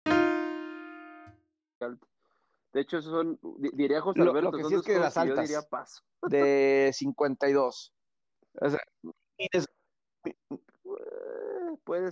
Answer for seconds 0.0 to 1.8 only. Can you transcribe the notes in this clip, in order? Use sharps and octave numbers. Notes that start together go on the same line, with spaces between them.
D#4 F4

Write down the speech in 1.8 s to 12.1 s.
alta. De hecho, son, diría José Alberto, lo, que sí es que las altas, de 52. O sea, Puede